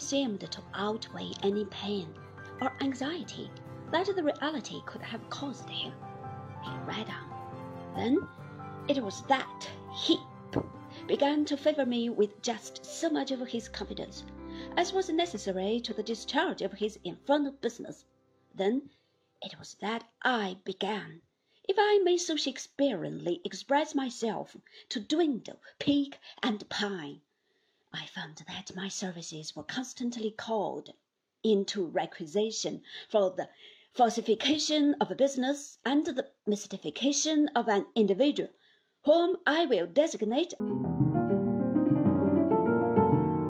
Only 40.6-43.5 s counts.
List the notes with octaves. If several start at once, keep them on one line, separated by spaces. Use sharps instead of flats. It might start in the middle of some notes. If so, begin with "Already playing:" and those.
Already playing: G#3 B3
C3
E2
D#3
A#2 F4
G3
A#2
C4
C4 D#4
D#3 D#4
D4
F#2 D#4
C#4
G3
D4
C#4 E4
F3 A4
A#2 A#4
A#3
F#2 A4
D#3